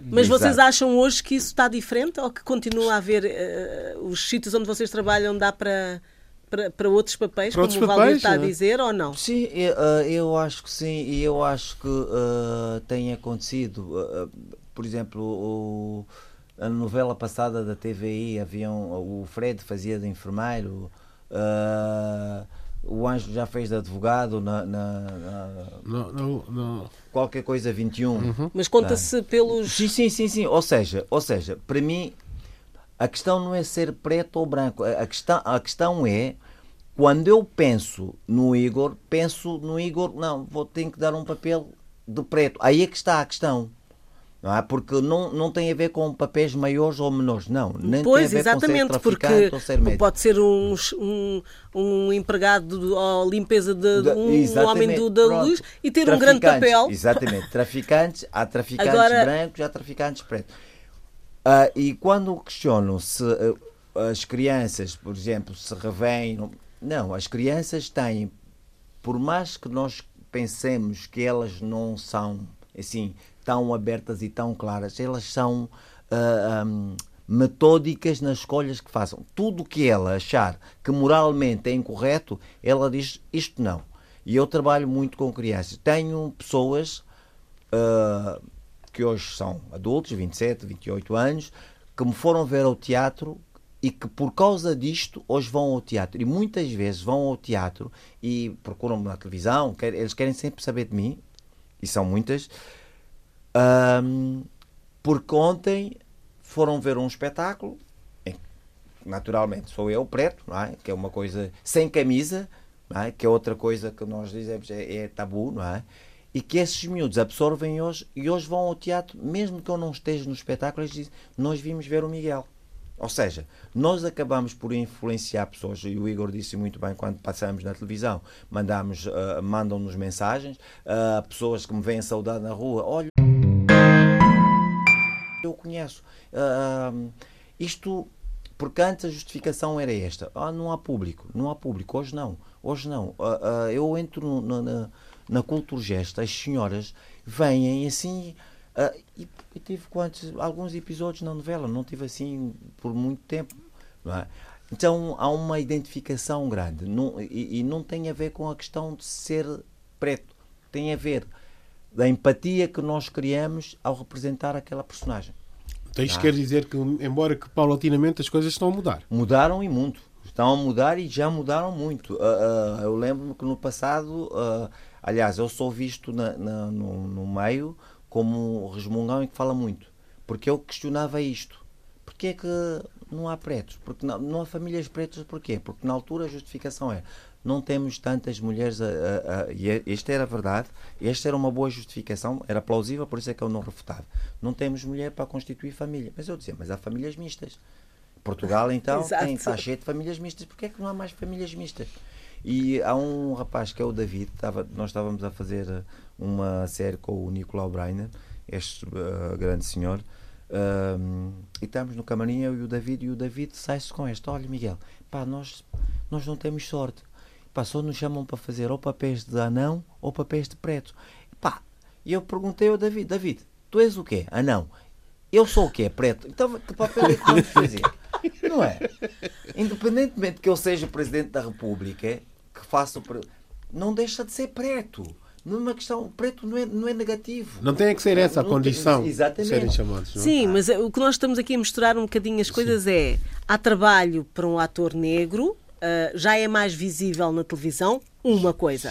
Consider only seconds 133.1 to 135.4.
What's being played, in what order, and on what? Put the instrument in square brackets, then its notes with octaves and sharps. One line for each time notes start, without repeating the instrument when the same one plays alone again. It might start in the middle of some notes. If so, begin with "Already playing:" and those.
[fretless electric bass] C3
G2
[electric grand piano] D#3 C5 G#6 [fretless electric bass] G#3
[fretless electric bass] F3 G#3 A#3 [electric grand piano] B5
[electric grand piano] D7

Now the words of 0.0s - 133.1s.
Mas vocês Exato. acham hoje que isso está diferente ou que continua a haver eh, os sítios onde vocês trabalham dá para, para, para outros papéis, Para como outros o Valdir está a não é? dizer, ou não? Sim, eu, ah, eu acho que sim, e eu acho que ah, tem acontecido. ah, por exemplo, o- a novela passada da TVI, havia um- o Fred fazia de enfermeiro, ah, o Anjo já fez de advogado na, na- na Não, não, não. qualquer coisa 21. Mas conta-se pelos. Sim, sim, sim, sim. Ou seja, ou seja, para mim a questão não é ser preto ou branco. A a questão, a questão é quando eu penso no Igor, penso no Igor, não, vou ter que dar um papel de preto. Aí é que está a questão. Não é? Porque não, não tem a ver com papéis maiores ou menores, não. Nem pois, tem a ver exatamente, com ser porque ou ser médico. pode ser um, um, um empregado ou limpeza de, um exatamente, homem do, da pronto. luz e ter um grande papel. Exatamente. Traficantes, há traficantes Agora- brancos, há traficantes pretos. Ah, e quando questionam se ah, as crianças, por exemplo, se revêm. Não, as crianças têm, por mais que nós pensemos que elas não são assim tão abertas e tão claras, elas são ah, hum, metódicas nas escolhas que façam. Tudo que ela achar que moralmente é incorreto, ela diz isto não. E eu trabalho muito com crianças. Tenho pessoas ah, que hoje são adultos, 27, 28 anos, que me foram ver ao teatro e que por causa disto hoje vão ao teatro. E muitas vezes vão ao teatro e procuram-me na televisão, quer- eles querem sempre saber de mim, e são muitas, ahm, porque ontem foram ver um espetáculo, naturalmente sou eu, preto, não é? que é uma coisa sem camisa, não é? que é outra coisa que nós dizemos é, é tabu, não é? E que esses miúdos absorvem hoje e hoje vão ao teatro, mesmo que eu não esteja no espetáculo, eles dizem: Nós vimos ver o Miguel. Ou seja, nós acabamos por influenciar pessoas, e o Igor disse muito bem quando passamos na televisão, mandamos, ah, mandam-nos mensagens, ah, pessoas que me vêm saudar na rua, olha,